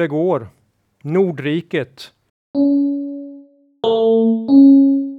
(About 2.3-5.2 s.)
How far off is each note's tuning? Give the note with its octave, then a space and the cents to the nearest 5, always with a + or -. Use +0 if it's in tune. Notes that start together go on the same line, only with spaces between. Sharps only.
C#4 +30
A3 +40
C#4 -15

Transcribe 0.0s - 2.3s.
det går. Nordriket